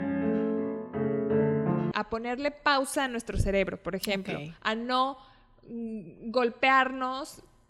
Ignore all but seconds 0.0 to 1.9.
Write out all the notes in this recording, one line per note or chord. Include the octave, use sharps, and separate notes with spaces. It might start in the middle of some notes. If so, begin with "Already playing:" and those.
Already playing: F3 G#3 C#4
A3
B2
C#3 A3
D3 A3
D2 F3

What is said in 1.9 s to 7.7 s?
a ponerle pausa a nuestro cerebro, por ejemplo, a no mm, golpearnos